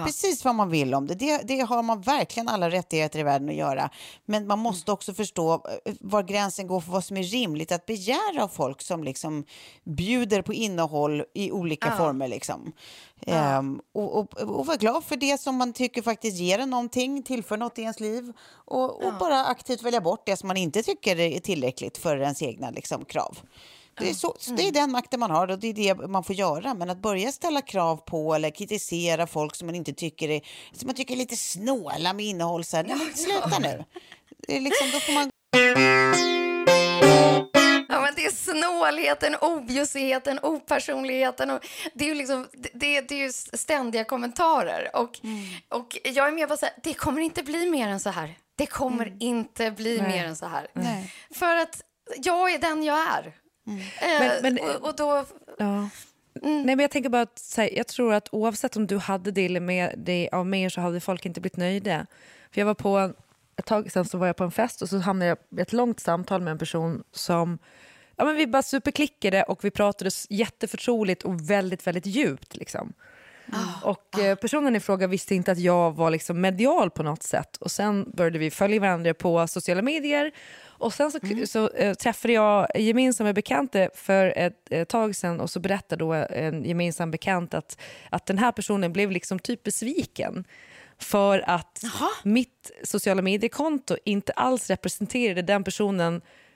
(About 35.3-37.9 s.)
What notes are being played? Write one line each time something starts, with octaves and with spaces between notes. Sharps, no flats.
B3
C3
F4
F3 C5
D3 C#4 G4
C#4 E4 D#5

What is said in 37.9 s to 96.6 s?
Ja, men det är snålheten, objussigheten, opersonligheten. Och det, är ju liksom, det, det, är ju ständiga kommentarer. Och, och jag är med på här, det kommer inte bli mer än så här. Det kommer inte bli mer än så här. För att jag är den jag är. Eh, Men- men- och, och då... Ja. Mm. Nej, men jag tänker bara att här, jag tror att oavsett om du hade det med dig av mer så hade folk inte blivit nöjda. För jag var på en, ett tag sedan så var jag på en fest och så hamnade jag i ett långt samtal med en person som ja, men vi bara superklickade och vi pratade jätteförtroligt och väldigt, väldigt djupt. Liksom. Och eh, personen i fråga visste inte att jag var liksom medial på något sätt. Och sen började vi följa varandra på sociala medier. Och sen så, så eh, träffade jag gemensamma bekanta för ett, ett tag sedan och så berättade då en gemensam bekant att, att den här personen blev liksom typ besviken. För att mitt sociala mediekonto inte alls representerade den personen